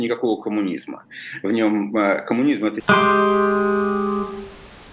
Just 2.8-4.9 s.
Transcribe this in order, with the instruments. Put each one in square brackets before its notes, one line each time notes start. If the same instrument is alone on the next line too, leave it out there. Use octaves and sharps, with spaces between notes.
[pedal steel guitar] G#3 G4 C6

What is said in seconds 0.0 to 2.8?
никакого коммунизма. В нем а, коммунизм– это